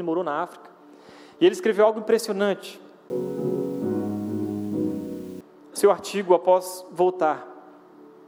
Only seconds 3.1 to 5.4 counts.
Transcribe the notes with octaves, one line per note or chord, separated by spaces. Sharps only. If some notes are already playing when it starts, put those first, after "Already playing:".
Already playing: C#3 F#3 B3 G#4
C#3 F#3 B3 G#4
G#2 G#3 D#4 F#4
G#2 G#3 D#4 F#4
F#2 F#3 B3 D#4 F#4